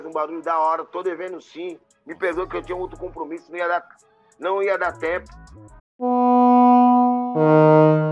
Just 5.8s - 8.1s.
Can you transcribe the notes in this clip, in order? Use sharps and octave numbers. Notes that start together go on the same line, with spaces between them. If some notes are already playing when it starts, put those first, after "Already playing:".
B3
D#3